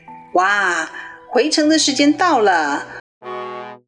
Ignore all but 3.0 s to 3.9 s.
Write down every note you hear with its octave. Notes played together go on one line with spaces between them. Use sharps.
B2 G#3 F#4 C#6